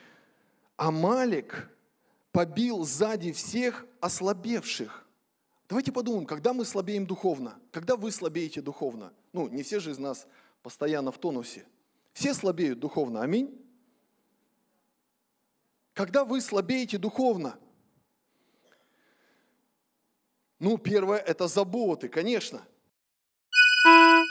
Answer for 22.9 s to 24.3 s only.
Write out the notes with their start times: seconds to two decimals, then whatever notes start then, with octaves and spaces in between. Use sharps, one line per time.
23.52 F#6 D#7
23.86 E4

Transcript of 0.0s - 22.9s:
Амалик побил сзади всех ослабевших. Давайте подумаем, когда мы слабеем духовно, когда вы слабеете духовно. Ну, не все же из нас постоянно в тонусе. Все слабеют духовно, аминь. Когда вы слабеете духовно, ну, первое– это заботы, конечно.